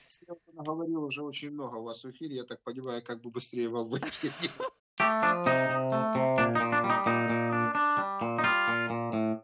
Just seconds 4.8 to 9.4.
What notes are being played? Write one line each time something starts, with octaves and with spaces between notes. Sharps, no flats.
A3 G4
F3 D4
C3 D#4
C3
A3
C3
A#2 D4
D#4
A#2
D4
G3
D#4
A#2 D#4
A#2
D4
D4
G3
A#2
D#4
G3 F4
A#2
A#2
A2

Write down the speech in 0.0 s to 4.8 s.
Я говорил уже очень много у вас в эфире, я так понимаю, как бы быстрее вам выйти